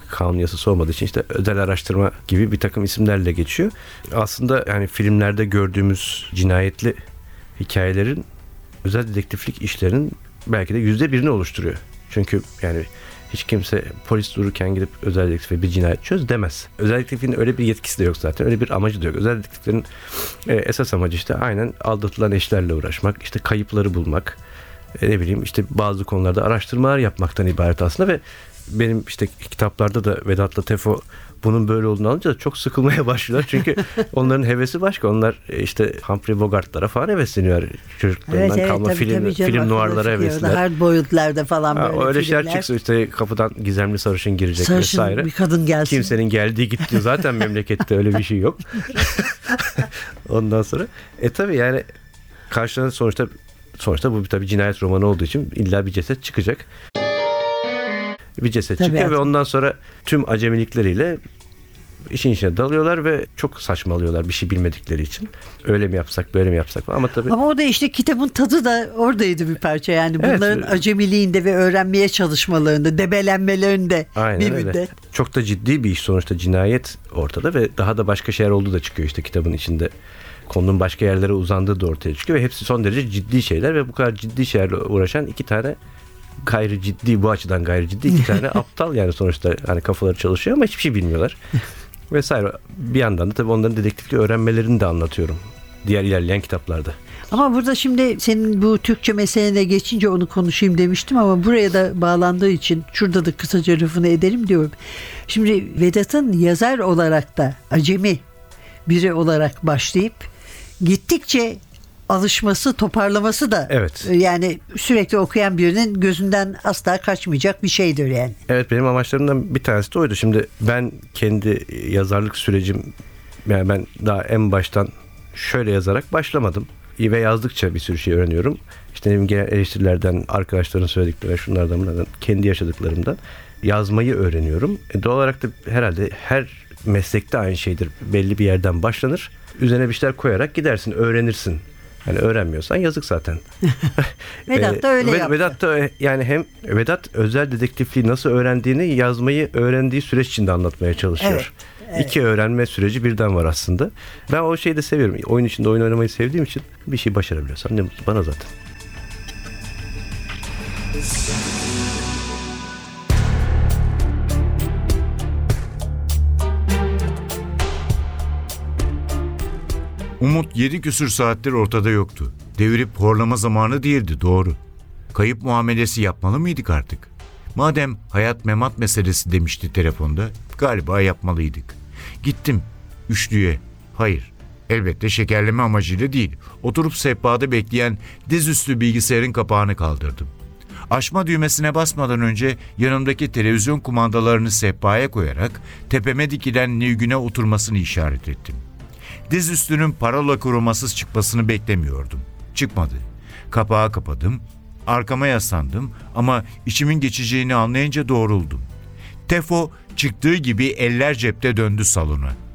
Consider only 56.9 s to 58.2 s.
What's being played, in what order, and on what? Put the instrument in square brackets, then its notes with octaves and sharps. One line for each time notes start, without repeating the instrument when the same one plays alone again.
[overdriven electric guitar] G#4 [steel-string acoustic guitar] D5
[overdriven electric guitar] A#4
A#4
B3
G#3